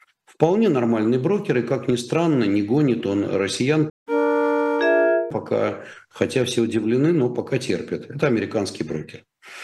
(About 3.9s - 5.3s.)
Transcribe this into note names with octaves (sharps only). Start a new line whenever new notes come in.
D4 A#4
F4 G#4 E5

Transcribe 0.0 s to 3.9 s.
Вполне нормальный брокер, и, как ни странно, не гонит он россиян